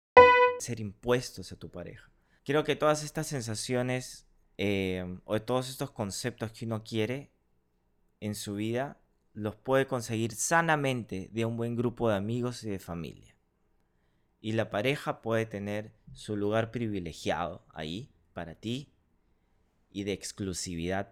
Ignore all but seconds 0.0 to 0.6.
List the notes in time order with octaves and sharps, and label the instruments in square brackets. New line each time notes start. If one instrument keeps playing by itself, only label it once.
[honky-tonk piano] B4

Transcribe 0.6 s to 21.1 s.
ser impuestos a tu pareja. Quiero que todas estas sensaciones eh, o todos estos conceptos que uno quiere en su vida los puede conseguir sanamente de un buen grupo de amigos y de familia. Y la pareja puede tener su lugar privilegiado ahí para ti y de exclusividad